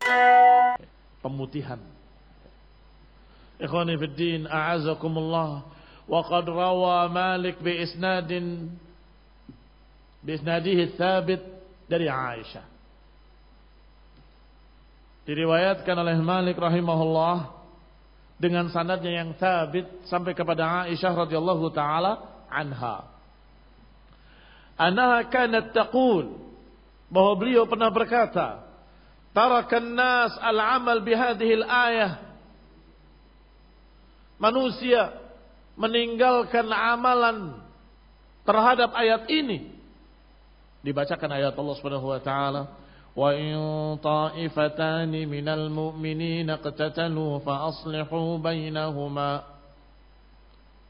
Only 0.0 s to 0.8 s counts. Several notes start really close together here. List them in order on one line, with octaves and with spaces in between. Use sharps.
B4 B3 D#4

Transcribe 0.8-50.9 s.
Pemutihan. Ikhwani fiddin, a'azakumullah. Wa qad rawa Malik bi isnadin bi isnadihi thabit dari Aisyah. Diriwayatkan oleh Malik rahimahullah dengan sanadnya yang sabit sampai kepada Aisyah radhiyallahu taala anha. Anaha kanat taqul bahwa beliau pernah berkata, "Tarakan nas al-amal bihadhihi al-ayah." Manusia meninggalkan amalan terhadap ayat ini. Dibacakan ayat Allah Subhanahu wa taala, وإن طائفتان من المؤمنين اقتتلوا فأصلحوا بينهما